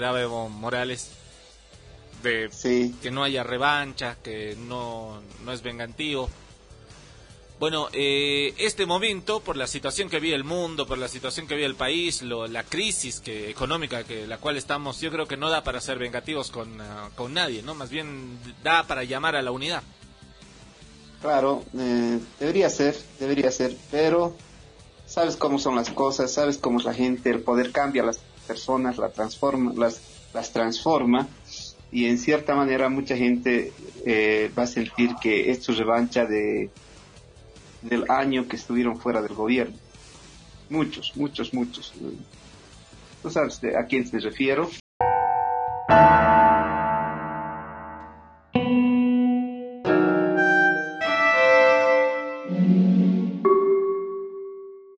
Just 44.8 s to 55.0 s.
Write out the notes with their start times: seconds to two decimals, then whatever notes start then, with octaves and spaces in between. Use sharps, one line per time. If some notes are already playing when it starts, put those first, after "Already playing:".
45.01 B4 F#5 G5 A5 A#5
45.89 A1 D#2 E5 A5 F#6
48.55 B3
49.85 D#3 E3 F#3
50.36 G5
51.01 D4 E5
51.34 C5
52.41 F3 F#3 A3 A#3 C#4
53.45 G4